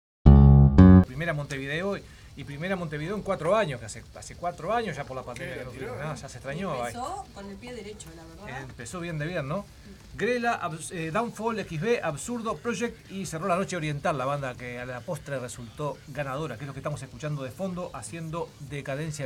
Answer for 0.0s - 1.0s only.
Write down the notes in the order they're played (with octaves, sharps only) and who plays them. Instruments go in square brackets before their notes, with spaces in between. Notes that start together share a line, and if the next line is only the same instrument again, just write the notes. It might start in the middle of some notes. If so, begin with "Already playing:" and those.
[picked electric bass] C#2
F#2